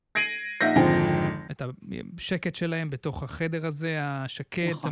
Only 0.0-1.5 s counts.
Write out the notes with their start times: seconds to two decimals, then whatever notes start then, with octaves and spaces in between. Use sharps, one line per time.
0.15 G#6 A#6 C7 D7 D#7 F#7
0.61 A#1 D#4 E5 F#5 G6 A#6
0.76 G#1 F2 D3 F3 G#3 G5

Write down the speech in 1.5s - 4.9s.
את השקט שלהם בתוך החדר הזה, השקט, נכון.